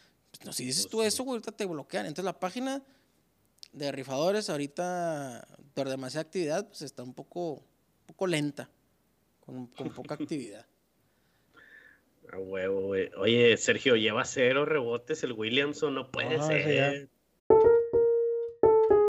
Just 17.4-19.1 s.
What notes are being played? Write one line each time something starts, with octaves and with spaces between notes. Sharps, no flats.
A4
A#4
A#4
A4
G#4